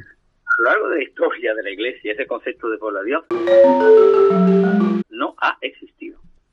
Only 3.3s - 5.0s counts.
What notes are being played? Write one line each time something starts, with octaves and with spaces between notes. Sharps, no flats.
F4
C#5
C4
A4
G4
G4
F#3
G4
G#3
F4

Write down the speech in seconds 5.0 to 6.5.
no ha existido.